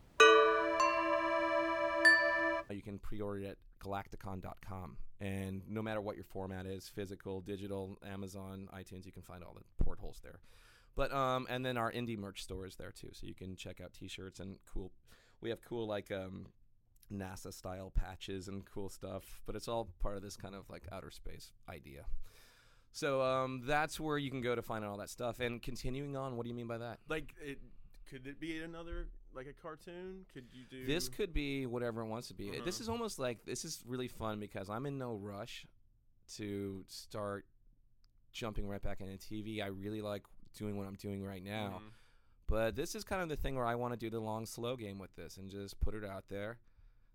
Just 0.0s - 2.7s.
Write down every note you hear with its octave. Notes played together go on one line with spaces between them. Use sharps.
E4 A4 D5 D6 F#6
C6
A6